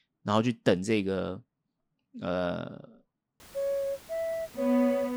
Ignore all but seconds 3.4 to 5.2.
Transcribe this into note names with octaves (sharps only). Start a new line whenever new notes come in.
C#5
E5
B3 C#5